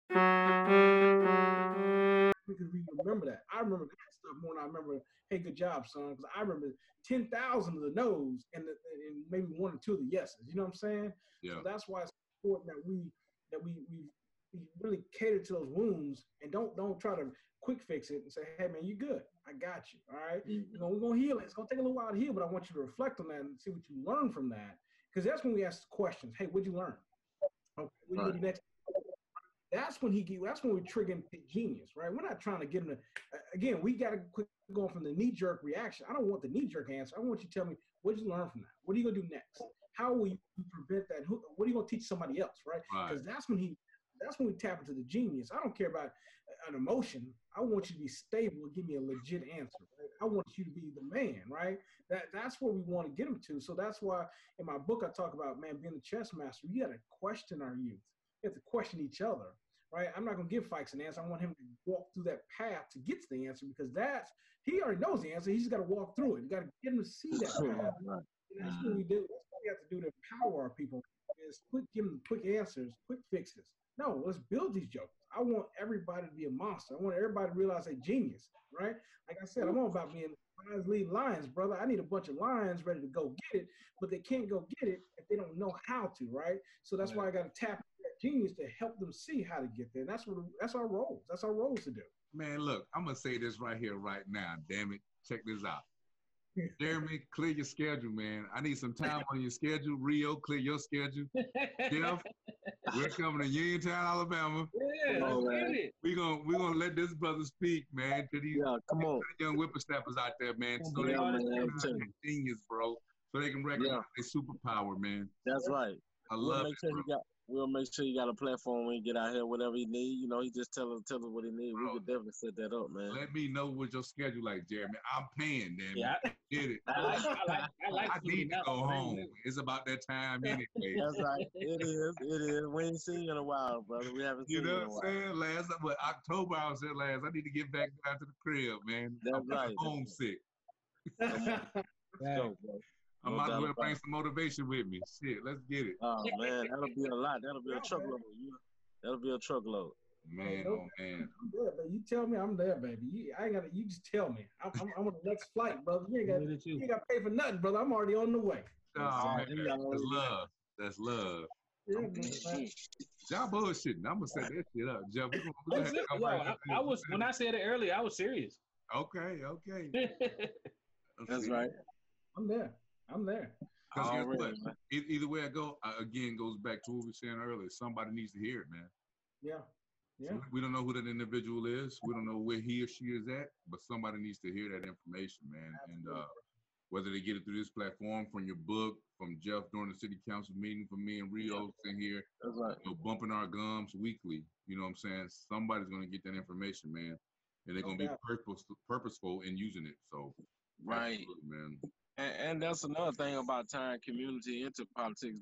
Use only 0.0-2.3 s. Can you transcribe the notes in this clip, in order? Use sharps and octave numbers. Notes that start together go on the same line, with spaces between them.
F#3
G3
F#3
G3